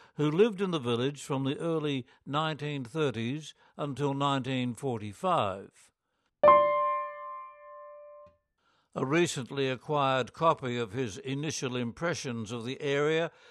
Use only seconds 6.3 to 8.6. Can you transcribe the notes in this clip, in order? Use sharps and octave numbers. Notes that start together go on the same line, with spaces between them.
D5 C6